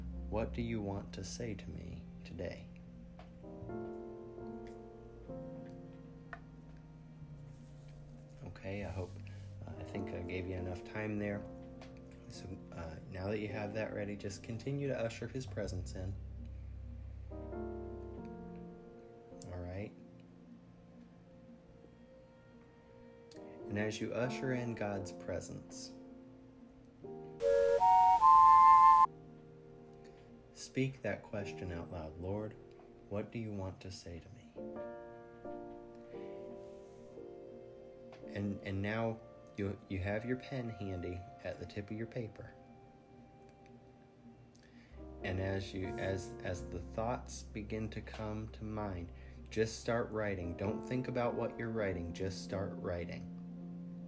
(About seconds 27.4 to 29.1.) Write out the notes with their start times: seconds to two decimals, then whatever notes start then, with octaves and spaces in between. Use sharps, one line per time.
27.41 A#4 C#5
27.79 F#5 A#5
28.19 A5 C6